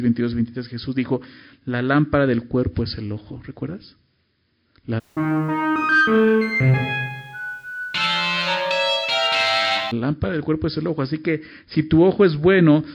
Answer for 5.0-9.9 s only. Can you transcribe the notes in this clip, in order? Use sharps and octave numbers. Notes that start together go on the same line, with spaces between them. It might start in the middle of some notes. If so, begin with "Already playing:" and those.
D#3
D#4
D#6
G6
A3
C7
C3
G#5
F#6
F3 C5 D5 E6 F#6
C#5 D5 A#5
E5
A#4 E5 G5
D#4 C5